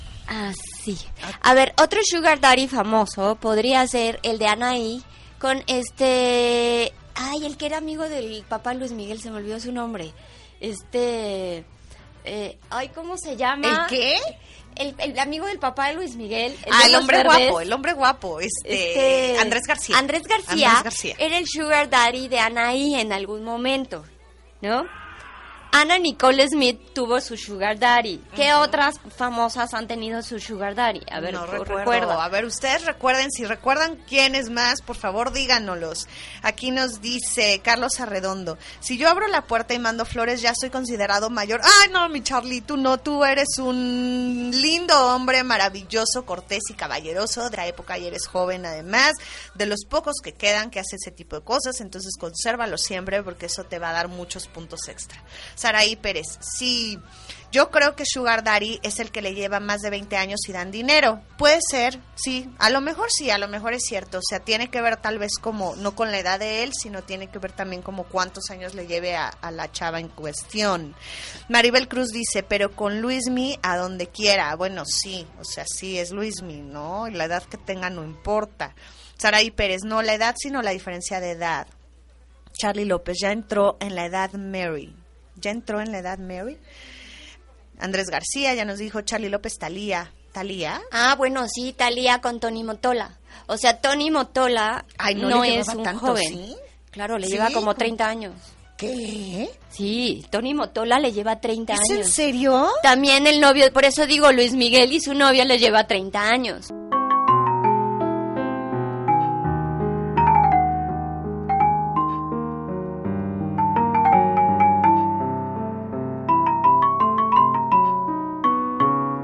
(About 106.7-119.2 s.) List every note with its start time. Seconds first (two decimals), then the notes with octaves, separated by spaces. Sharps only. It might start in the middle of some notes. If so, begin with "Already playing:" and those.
Already playing: G#3 E4
106.92 C4 C#6
107.10 C#6
107.28 B2 C6
107.47 A#5
107.64 G#3 A5
108.00 E4
108.36 C4
108.72 B2
109.08 D#3 G#5
109.44 D#2
109.80 G#3
110.16 D#2 A#5
110.27 A5
110.35 G#5
110.44 G5
110.52 D#3 F#5
110.89 D#2
111.24 G#3
111.49 G5
111.60 D#2 G#5
111.96 D#3 C6
112.32 A#3
112.68 F#3
113.05 G2
113.41 D#3
113.58 A5
113.76 A#3 A#5
113.95 A5
114.05 G5
114.12 F#3 G#5
114.37 G#5
114.48 G2
114.60 G#5
114.84 E3 A5
115.20 C3
115.56 A3
115.92 C3
116.28 E3 B5
116.46 A#5
116.64 C3 B5
116.82 C#6
117.00 A3 C6
117.18 C#6
117.32 B5
117.36 C3 C6
117.54 A#5
117.72 F#3 B5
118.08 D#4
118.44 B3 C#6
118.80 C#3 C#6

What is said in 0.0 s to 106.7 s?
Ah, sí. A ver, otro Sugar Daddy famoso podría ser el de Anaí con este... Ay, el que era amigo del papá Luis Miguel, se me olvidó su nombre. Este... eh, ay, ¿cómo se llama? ¿El qué? El, el amigo del papá de Luis Miguel. de Ah, el hombre verdes. guapo, el hombre guapo, este, Este, Andrés García. Andrés García, Andrés García. era el sugar daddy de Anaí en algún momento, ¿no? Ana Nicole Smith tuvo su sugar daddy. ¿Qué otras famosas han tenido su sugar daddy? A ver, no recuerda. recuerdo. A ver, ustedes recuerden, si recuerdan quiénes más, por favor díganoslos. Aquí nos dice Carlos Arredondo, si yo abro la puerta y mando flores, ya soy considerado mayor. Ay, no, mi Charlie, tú no, tú eres un lindo hombre, maravilloso, cortés y caballeroso de la época y eres joven además, de los pocos que quedan que hace ese tipo de cosas, entonces consérvalo siempre porque eso te va a dar muchos puntos extra. Saraí Pérez, sí, yo creo que Sugar Daddy es el que le lleva más de 20 años y dan dinero. Puede ser, sí, a lo mejor sí, a lo mejor es cierto. O sea, tiene que ver tal vez como, no con la edad de él, sino tiene que ver también como cuántos años le lleve a, a la chava en cuestión. Maribel Cruz dice, pero con Luismi a donde quiera. Bueno, sí, o sea, sí es Luismi, ¿no? La edad que tenga no importa. Saraí Pérez, no la edad, sino la diferencia de edad. Charlie López ya entró en la edad Mary. Ya entró en la edad Mary. Andrés García ya nos dijo Charlie López Talía. ¿Talía? Ah, bueno, sí, Talía con Tony Motola. O sea, Tony Motola Ay, no no, es un tanto, joven. ¿sí? Claro, le Sí, lleva como como- 30 años. ¿Qué? Sí, Tony Motola le lleva 30 ¿Es en años. serio? También el novio, por eso digo, Luis Miguel y su novia le lleva 30 años.